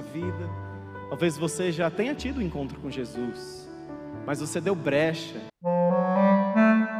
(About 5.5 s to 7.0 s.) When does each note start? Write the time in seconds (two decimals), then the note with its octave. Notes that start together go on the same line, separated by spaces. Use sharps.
5.64 F3
5.90 F#3
6.16 G3
6.55 A3